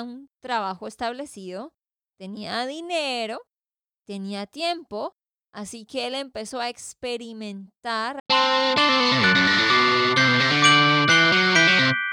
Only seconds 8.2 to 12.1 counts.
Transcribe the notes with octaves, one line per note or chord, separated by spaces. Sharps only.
C4 A5 C6 F#6
D4 D6 A6 C7 E7 G7
C4
B3
C3
F#2 F#6 A6 D7 F#7
F#2
G2
A2
B2 D6 A6 C7
C3 G6 C7 G7
B2
C3
D3
D6 G6 D7 F#7
E3 F#6 C7 G7
F#3
E3 G6 B6 D7 G7
F#3
C3